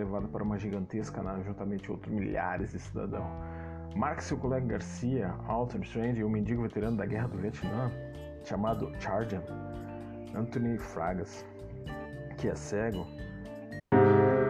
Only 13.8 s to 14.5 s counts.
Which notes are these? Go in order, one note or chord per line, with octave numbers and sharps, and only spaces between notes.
G#2 C3
C3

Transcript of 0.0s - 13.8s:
levada para uma gigantesca nave juntamente outros milhares de cidadãos. Marx e o colega Garcia, Alton Strange e o mendigo veterano da Guerra do Vietnã, chamado Chargent, Anthony Fragas, que é cego,